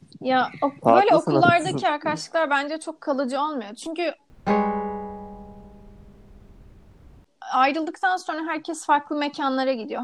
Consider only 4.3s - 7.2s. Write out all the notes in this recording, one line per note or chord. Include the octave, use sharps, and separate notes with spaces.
G3 G#3 B4 C#5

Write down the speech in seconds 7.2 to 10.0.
ayrıldıktan sonra herkes farklı mekanlara gidiyor.